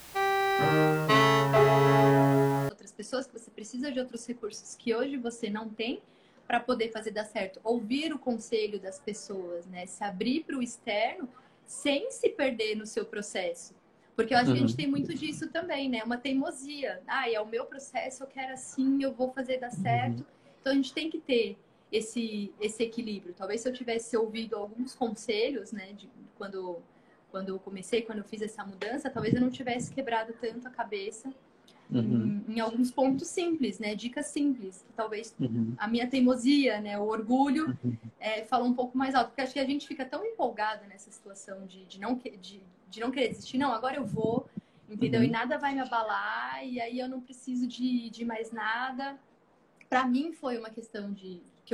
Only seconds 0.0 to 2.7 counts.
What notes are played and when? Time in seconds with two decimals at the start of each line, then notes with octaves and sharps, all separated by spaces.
0.16 G4
0.59 D#3
1.09 C#3 A3
1.53 A3 G#4 E5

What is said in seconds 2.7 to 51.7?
outras pessoas, que você precisa de outros recursos que hoje você não tem para poder fazer dar certo. Ouvir o conselho das pessoas, né, se abrir para o externo sem se perder no seu processo. Porque eu acho uhum. que a gente uhum. tem muito disso também, né? Uma teimosia. Ah, é o meu processo, eu quero assim, eu vou fazer dar certo. Uhum. Então a gente tem que ter esse, esse equilíbrio. Talvez se eu tivesse ouvido alguns conselhos, né, de quando, quando eu comecei, quando eu fiz essa mudança, talvez eu não tivesse quebrado tanto a cabeça Uhum. Em, em, alguns pontos simples, né? Dicas simples. Talvez uhum. a minha teimosia, né? O orgulho uhum. é, fala um pouco mais alto. Porque acho que a gente fica tão empolgada nessa situação de, de, não, de, de não querer desistir. Não, agora eu vou, entendeu? E uhum. nada vai me abalar. E aí eu não preciso de, de mais nada. Para mim foi uma questão de que